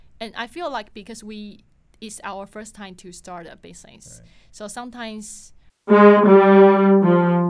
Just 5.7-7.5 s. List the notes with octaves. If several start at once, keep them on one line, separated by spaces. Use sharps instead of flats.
G#3
G3
F3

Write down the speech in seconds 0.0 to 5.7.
and I feel like because we it's our first time to start a business, Right. so sometimes